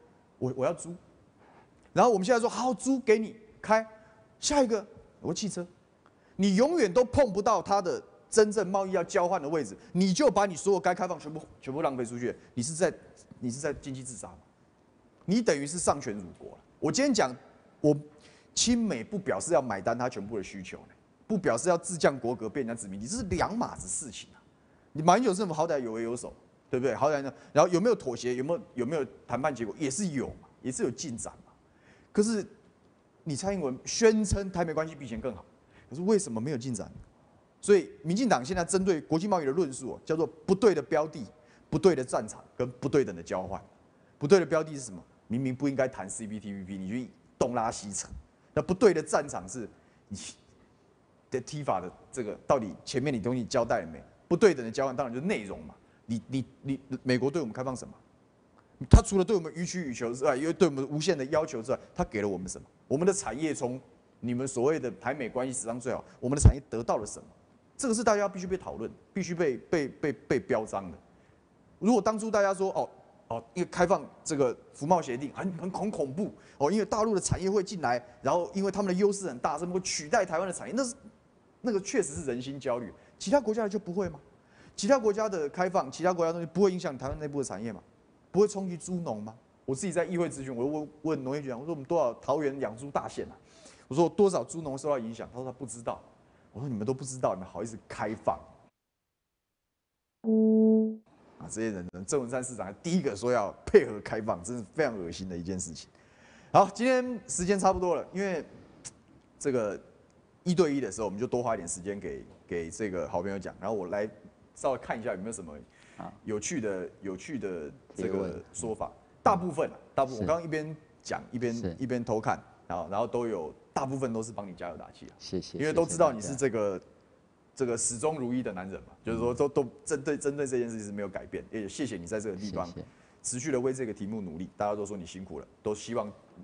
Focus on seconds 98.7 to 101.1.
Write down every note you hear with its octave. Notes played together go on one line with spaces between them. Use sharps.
A3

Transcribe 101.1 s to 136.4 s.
啊？这些人，郑文山市长第一个说要配合开放，真是非常恶心的一件事情。好，今天时间差不多了，因为这个一对一的时候，我们就多花一点时间给给这个好朋友讲，然后我来稍微看一下有没有什么。有趣的有趣的这个说法，大部分大部分我刚刚一边讲一边一边偷看，然后然后都有大部分都是帮你加油打气啊，谢谢，因为都知道你是这个这个始终如一的男人嘛，就是说都都针对针对这件事情是没有改变，也谢谢你在这个地方持续的为这个题目努力，大家都说你辛苦了，都希望